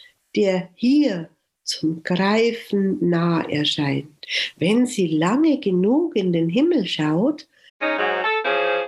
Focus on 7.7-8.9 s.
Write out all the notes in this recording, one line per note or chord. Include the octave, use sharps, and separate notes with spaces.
G#3 C#4 D#4
G#2 F#3
A4
E3 F3 C#4 G#4 C5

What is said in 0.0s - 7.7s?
der hier zum Greifen nah erscheint. Wenn sie lange genug in den Himmel schaut,